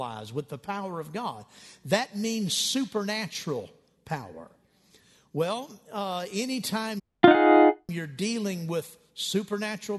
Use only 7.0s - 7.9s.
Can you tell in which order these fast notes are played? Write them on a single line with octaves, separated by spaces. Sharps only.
F4 D#4 F#5 G#4